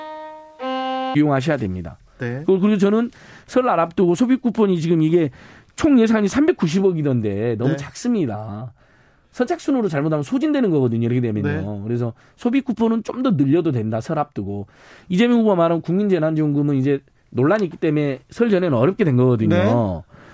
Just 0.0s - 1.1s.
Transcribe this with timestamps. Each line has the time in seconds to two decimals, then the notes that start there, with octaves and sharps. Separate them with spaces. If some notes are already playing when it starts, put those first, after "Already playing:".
Already playing: D#4
0.60 C4